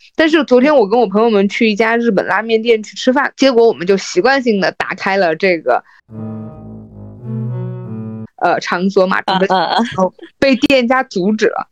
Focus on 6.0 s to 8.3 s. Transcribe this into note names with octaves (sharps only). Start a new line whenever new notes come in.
A2 D#3
A1
G#1
B2 A3
F#3
A2